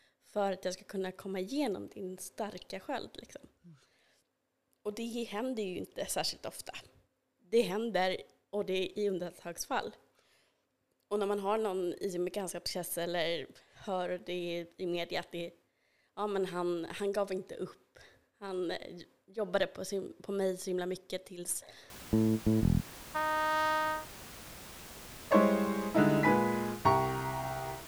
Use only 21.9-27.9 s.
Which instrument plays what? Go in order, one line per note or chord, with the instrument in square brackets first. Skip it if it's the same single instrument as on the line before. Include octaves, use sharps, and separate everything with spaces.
[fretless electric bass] A2
A2
E1
[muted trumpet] D#4
[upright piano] G3 G#3 E4 C5 C#5 D#5
D3 G3 G#3 D#4 E4
A#2 G#3 B4 G#5 B6
C2 G4 A#5 C#6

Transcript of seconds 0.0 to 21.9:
för att jag ska kunna komma igenom din starka sköld. Liksom. Och det händer ju inte särskilt ofta. Det händer, och det är i undantagsfall. Och när man har någon i bekantskapskrets eller hör det i media att det, ja, men han, han gav inte upp. Han jobbade på, sin, på mig så himla mycket tills